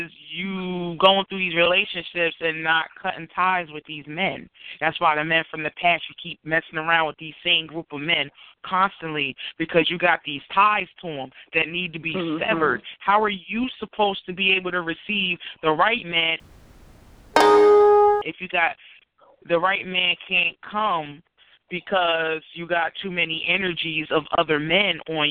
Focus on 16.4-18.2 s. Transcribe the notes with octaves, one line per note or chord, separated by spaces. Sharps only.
G#3 D#4 G#4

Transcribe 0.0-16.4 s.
is you going through these relationships and not cutting ties with these men. That's why the men from the past you keep messing around with these same group of men constantly because you got these ties to them that need to be mm-hmm. severed. How are you supposed to be able to receive the right man